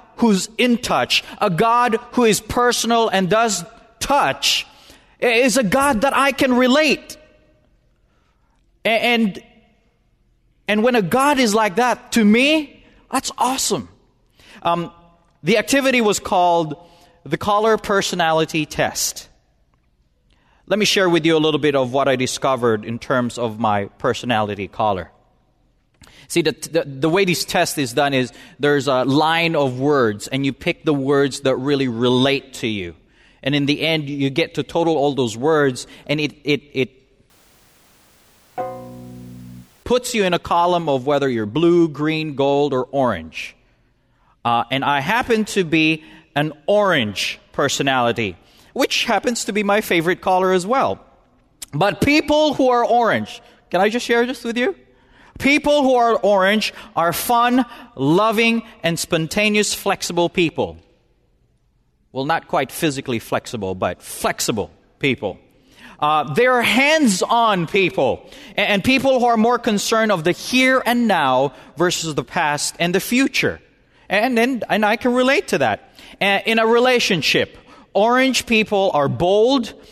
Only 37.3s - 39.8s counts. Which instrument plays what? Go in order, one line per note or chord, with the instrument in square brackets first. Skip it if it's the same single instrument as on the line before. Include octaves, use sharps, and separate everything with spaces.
[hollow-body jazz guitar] B1 B3 F#4 C5 F#5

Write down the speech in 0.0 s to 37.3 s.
who's in touch, a God who is personal and does touch, is a God that I can relate. And, and when a God is like that, to me, that's awesome. Um, the activity was called the Color Personality Test. Let me share with you a little bit of what I discovered in terms of my personality color. See, the, the, the, way this test is done is there's a line of words, and you pick the words that really relate to you. And in the end, you get to total all those words, and it, it, it